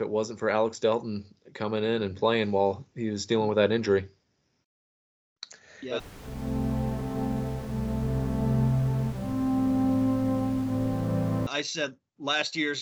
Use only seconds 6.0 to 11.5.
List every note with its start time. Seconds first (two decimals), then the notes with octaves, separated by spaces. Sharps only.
6.22 C2 C3 A3 C4
7.69 C2 C3 A3
9.17 A2 G3 C4
10.64 A2 E3 G3 C4